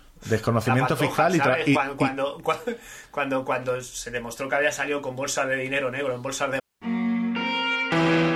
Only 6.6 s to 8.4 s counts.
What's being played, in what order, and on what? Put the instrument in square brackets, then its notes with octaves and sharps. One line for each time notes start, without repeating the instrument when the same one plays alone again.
[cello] F#3 A#3
[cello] C4 [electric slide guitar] A#4
[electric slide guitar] E2 C#4 G4 [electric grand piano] E3